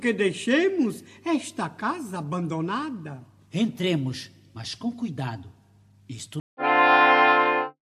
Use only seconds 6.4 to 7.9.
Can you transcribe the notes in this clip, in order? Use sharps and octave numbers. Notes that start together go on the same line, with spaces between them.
D3 C4 F4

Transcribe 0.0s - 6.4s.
que deixemos esta casa abandonada. Entremos, mas com cuidado. Isto